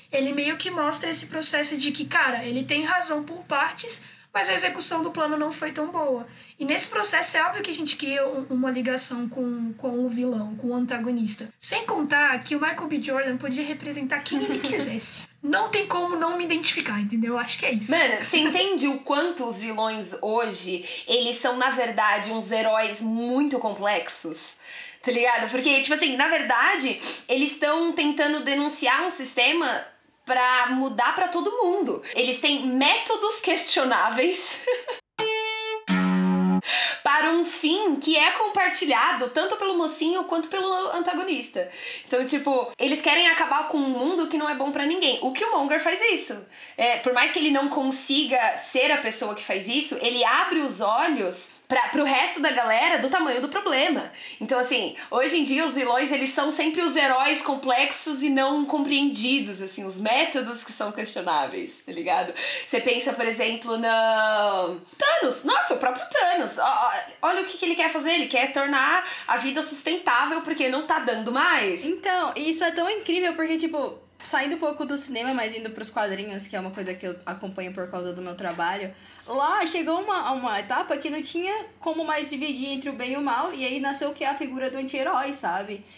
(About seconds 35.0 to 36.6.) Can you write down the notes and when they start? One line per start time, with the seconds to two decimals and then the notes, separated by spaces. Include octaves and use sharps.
35.20 A4
35.89 F#2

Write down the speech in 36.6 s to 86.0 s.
para um fim que é compartilhado tanto pelo mocinho quanto pelo antagonista. Então, tipo, eles querem acabar com um mundo que não é bom para ninguém. O Killmonger faz isso. É, por mais que ele não consiga ser a pessoa que faz isso, ele abre os olhos para pro resto da galera do tamanho do problema. Então, assim, hoje em dia os vilões, eles são sempre os heróis complexos e não compreendidos, assim, os métodos que são questionáveis, tá ligado? Você pensa, por exemplo, na Thanos. Nossa, o próprio Thanos. Olha o que, que ele quer fazer, ele quer tornar a vida sustentável porque não tá dando mais. Então, isso é tão incrível porque, tipo, saindo um pouco do cinema, mas indo para os quadrinhos, que é uma coisa que eu acompanho por causa do meu trabalho, lá chegou uma, uma etapa que não tinha como mais dividir entre o bem e o mal, e aí nasceu o que é a figura do anti-herói, sabe?